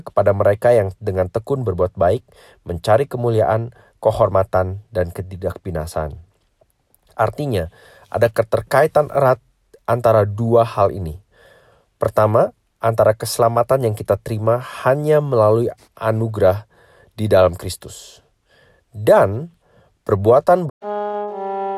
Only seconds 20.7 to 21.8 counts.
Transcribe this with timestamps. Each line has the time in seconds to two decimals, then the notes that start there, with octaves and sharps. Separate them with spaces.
20.83 G#3
21.32 G3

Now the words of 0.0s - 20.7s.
kepada mereka yang dengan tekun berbuat baik, mencari kemuliaan, kehormatan, dan ketidakbinasan. Artinya, ada keterkaitan erat antara dua hal ini. Pertama, antara keselamatan yang kita terima hanya melalui anugerah di dalam Kristus. Dan perbuatan